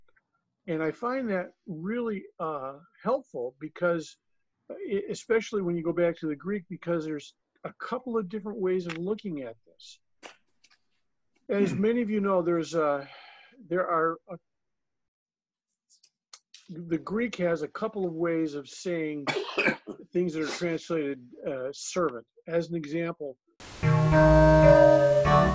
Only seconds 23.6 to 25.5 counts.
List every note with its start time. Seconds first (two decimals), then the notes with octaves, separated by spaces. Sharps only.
23.83 B2 D#3
24.12 A#1 D#4
24.63 C#3 D5
25.25 B1 D3 A3 F#4 D5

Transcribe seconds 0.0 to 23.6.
and I find that really uh, helpful because, especially when you go back to the Greek, because there's a couple of different ways of looking at this. As many of you know, there's uh, there are a the Greek has a couple of ways of saying things that are translated uh, servant. As an example,